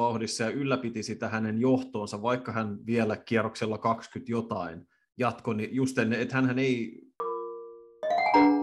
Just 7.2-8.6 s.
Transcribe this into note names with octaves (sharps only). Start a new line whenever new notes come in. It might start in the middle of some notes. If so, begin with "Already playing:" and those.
Already playing: F4 A#4 D6
D#5
F5
F#5
G#5
D4 G#4 B4 F#5 A#5